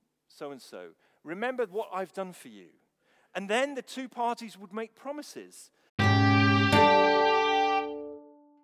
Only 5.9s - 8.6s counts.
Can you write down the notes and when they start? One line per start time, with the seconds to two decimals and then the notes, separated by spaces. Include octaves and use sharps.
6.00 G#2 B2 C#4 G4
6.72 D4 A4 D5 F#5